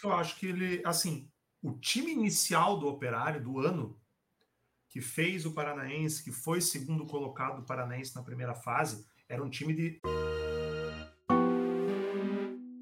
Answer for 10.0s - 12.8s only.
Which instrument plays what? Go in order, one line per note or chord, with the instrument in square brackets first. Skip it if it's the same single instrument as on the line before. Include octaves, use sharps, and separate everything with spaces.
[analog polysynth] D#2 D#5 F6 [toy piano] F#4 [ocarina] A#4
[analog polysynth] F3 [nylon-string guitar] B3 [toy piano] E4 G5 C#6 [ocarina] G4
[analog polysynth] G3 G#3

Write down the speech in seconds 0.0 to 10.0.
que eu acho que ele, assim, o time inicial do Operário do ano, que fez o Paranaense, que foi segundo colocado do Paranaense na primeira fase, era um time de